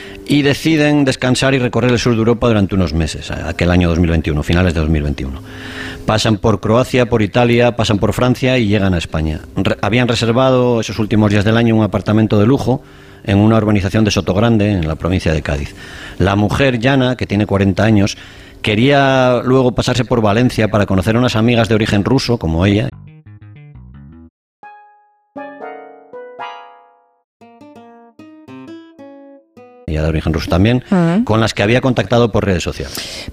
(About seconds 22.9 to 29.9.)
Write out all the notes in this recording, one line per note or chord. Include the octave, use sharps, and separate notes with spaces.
G1
D#3
G#2
G#2
D3
B1
C#2
E2
G#5
C#4 D5 G#5
A4 A#4 D#5 F5 F#5
B4
F5 G#5 A#5 B5 D6 D#6
A#3
D4
A#3
D#4
C3
E4
C#4
B3